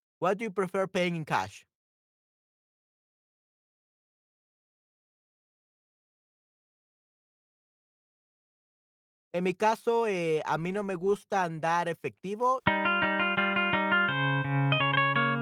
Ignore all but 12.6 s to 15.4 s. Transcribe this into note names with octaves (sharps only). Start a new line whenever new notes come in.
G3 D#4
F4
G3 D#4
F4
G3 F4
F4
G3 D#4
F4
C#3 C5
C#3
D#5
C#3 C#5
C5
C#5
A#3 C#5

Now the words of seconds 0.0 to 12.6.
What do you prefer paying in cash? En mi caso, eh, a mí no me gusta andar efectivo.